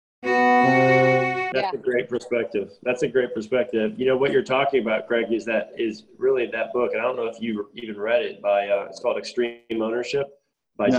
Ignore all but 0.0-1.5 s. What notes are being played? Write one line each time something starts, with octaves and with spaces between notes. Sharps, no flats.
B3 F#4
C3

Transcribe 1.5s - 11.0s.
That's yeah. a great perspective. That's a great perspective. You know what you're talking about, Craig, is that is really that book, and I don't know if you even read it by uh, it's called Extreme Ownership by no.